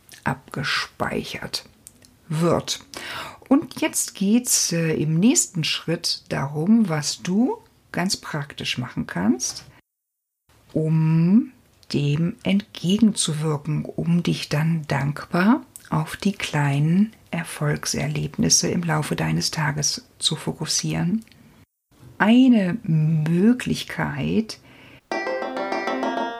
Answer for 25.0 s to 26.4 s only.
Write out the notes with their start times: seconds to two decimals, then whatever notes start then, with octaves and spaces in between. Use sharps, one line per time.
25.11 G4
25.27 C5
25.42 C4
25.57 G3
25.72 G4
25.87 C4
26.03 A#3
26.17 A#3